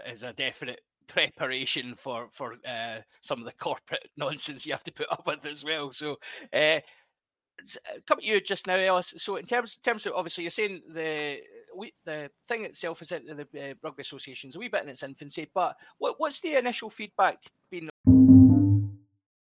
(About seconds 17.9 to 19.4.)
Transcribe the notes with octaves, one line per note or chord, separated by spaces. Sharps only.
G#2 C4
C4
G#2
D4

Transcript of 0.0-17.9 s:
is a definite preparation for for uh, some of the corporate nonsense you have to put up with as well. So, uh, come to you just now, Elis. So, in terms in terms of obviously, you're saying the we, the thing itself is in the uh, rugby association's a wee bit in its infancy. But what, what's the initial feedback been